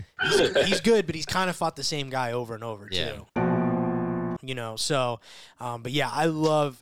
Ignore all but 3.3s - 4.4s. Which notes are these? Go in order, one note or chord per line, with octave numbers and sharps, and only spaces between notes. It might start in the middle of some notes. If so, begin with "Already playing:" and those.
A#1 B2 F3 F#4 D7